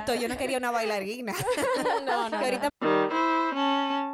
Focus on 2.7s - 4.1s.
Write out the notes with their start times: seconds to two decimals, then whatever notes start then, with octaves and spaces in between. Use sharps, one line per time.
2.81 D#3 G3
3.11 E4 C5
3.55 C#4 A5